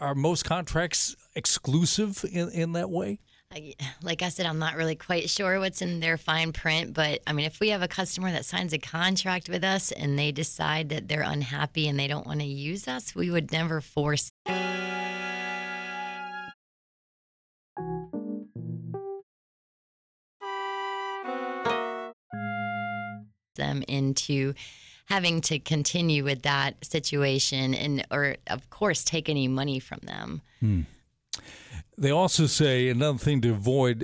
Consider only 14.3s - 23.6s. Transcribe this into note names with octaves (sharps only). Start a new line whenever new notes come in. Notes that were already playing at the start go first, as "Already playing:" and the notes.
F#3 B3 G4 D5 G#5 F6
C2 E3 F#4 G#5
G#3 A#3 D4
A#2 E3
G4
G4 B5
B3 C4 F#4
A#3 D#5 E5
A2 G#3 F5 G#6